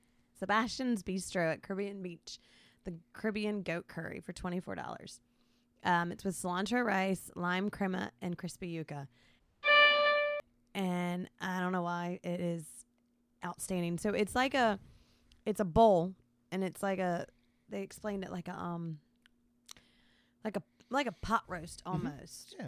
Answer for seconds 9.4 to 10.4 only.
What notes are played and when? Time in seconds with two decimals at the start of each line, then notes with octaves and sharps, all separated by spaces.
9.66 D5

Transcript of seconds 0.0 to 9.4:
Sebastian's Bistro at Caribbean Beach, the Caribbean goat curry for twenty four dollars. Um, it's with cilantro rice, lime crema, and crispy yuca,